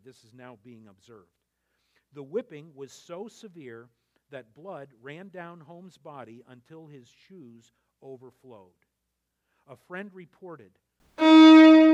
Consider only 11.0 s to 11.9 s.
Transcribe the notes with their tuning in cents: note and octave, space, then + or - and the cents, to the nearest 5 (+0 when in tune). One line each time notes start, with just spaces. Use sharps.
D#4 +30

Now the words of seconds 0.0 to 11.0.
This is now being observed. The whipping was so severe that blood ran down Holmes' body until his shoes overflowed. A friend reported